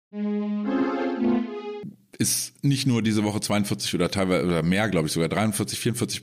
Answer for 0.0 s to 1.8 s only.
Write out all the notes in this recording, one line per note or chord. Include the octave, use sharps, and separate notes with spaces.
G#3
C4 C#4 F4 G#4 A4 C5
A3 B3 F4
G#4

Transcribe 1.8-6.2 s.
ist nicht nur diese Woche 42 oder teilweise oder mehr, glaube ich, sogar 43, 44